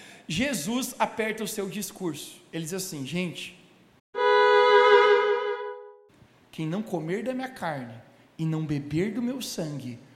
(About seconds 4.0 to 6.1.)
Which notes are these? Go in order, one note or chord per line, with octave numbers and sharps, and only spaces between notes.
G#4 B4